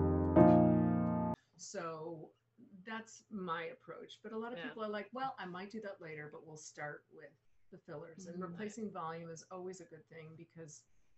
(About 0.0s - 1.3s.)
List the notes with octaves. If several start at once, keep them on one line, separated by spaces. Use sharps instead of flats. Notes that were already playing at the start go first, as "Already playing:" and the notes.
Already playing: F2 D#3 G3 D#4
A#2 F3 D#4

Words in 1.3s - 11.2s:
So that's my approach. But a lot of Yeah. people are like, well, I might do that later, but we'll start with the fillers. And Mhm. replacing volume is always a good thing because